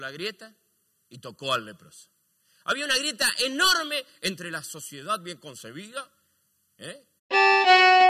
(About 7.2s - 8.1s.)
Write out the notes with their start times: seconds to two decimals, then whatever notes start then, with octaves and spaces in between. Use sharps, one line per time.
7.31 G4 A5
7.65 F#4 F#5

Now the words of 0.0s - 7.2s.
la grieta y tocó al leproso. Había una grieta enorme entre la sociedad bien concebida ¿eh?